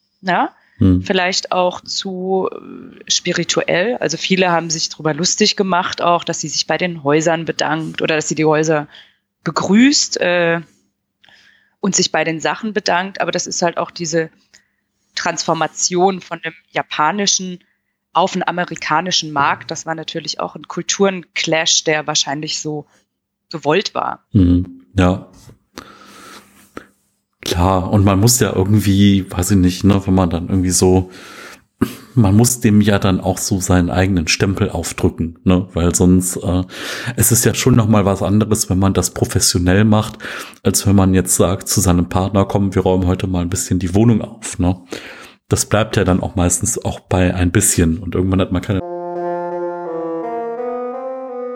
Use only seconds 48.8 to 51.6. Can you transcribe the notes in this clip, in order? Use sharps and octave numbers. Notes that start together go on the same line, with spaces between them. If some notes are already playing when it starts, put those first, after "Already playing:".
Already playing: F3
F3
F3
E3
A#3
B3
C4
B3